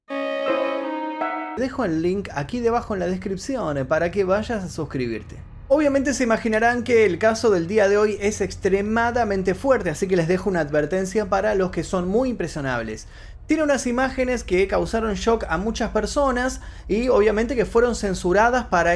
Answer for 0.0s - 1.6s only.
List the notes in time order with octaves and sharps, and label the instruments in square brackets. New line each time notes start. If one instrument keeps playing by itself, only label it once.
[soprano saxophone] C#4 [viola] D#5
[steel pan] E4 C5 E6
[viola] D#4
[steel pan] E5 F#5